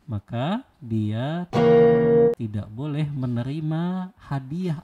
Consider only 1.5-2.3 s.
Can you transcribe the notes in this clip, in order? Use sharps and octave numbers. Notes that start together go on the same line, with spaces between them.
D#2 C#3 E3 G3 A#3 A#4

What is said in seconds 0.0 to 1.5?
maka dia